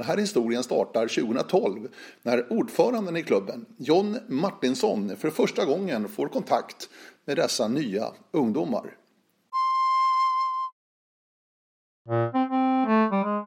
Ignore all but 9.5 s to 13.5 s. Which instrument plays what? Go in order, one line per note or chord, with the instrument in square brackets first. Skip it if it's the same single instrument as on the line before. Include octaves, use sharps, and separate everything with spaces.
[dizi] C6
[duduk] A#2
C4
C4
A3
G3
G#3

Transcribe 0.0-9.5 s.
här historien startar 2012 när ordföranden i klubben, John Martinsson, för första gången får kontakt med dessa nya ungdomar.